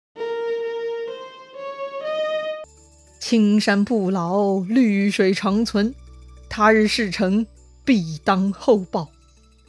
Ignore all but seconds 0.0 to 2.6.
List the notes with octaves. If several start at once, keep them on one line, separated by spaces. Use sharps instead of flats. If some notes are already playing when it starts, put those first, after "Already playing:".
A#4
A#4
C5
C#5
D#5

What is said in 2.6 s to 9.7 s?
青山不老，绿水长存。他日事成，必当厚报。